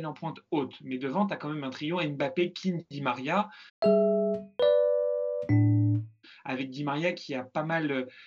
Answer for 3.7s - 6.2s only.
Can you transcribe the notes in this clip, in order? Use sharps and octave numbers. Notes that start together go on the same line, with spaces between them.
G3 G#4 E5
B4 D5
A2 D4